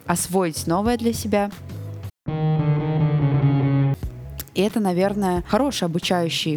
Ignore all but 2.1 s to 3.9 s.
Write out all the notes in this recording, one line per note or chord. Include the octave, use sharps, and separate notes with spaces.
D#3
D3
D#3
D3
C#3
D3
C#3
C#3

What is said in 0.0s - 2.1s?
освоить новое для себя.